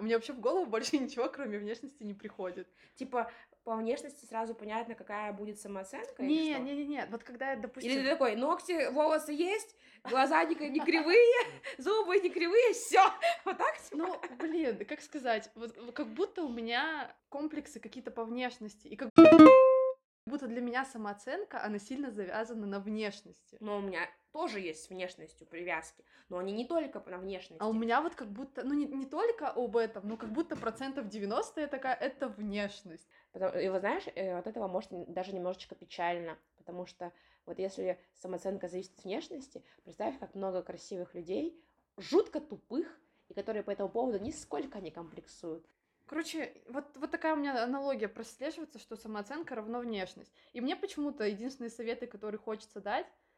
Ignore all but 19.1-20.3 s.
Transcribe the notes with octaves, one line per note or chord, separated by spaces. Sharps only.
E4
D#5
E4
D#4
C5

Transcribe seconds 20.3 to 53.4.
будто для меня самооценка, она сильно завязана на внешности. Но у меня тоже есть с внешностью привязки, но они не только на внешности. А у меня вот как будто, ну не, не только об этом, но как будто процентов 90 я такая, это внешность. Потому- И вы знаешь, э, от этого может даже немножечко печально, потому что вот если самооценка зависит от внешности, представь, как много красивых людей, жутко тупых, и которые по этому поводу нисколько не комплексуют. Короче, вот, вот такая у меня аналогия прослеживается, что самооценка равно внешность. И мне почему-то единственные советы, которые хочется дать,